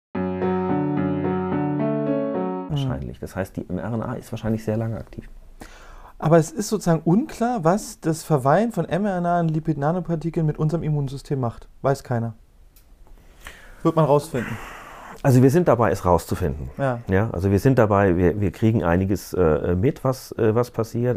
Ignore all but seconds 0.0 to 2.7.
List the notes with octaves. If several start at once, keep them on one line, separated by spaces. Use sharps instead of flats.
F#2
F#3
D3
F#2
F#3
D3
A3
C#4
F#3